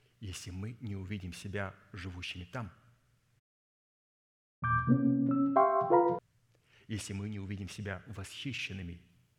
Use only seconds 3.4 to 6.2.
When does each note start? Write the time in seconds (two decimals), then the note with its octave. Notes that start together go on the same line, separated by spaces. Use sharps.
4.62 E2 A#2 D6 G6
4.87 C3 A#3 B3 C#4
5.29 C#4 E6
5.56 G4 E5 F5 G5 C6 C#6
5.90 F4 A4 B4 F5 A#5 B5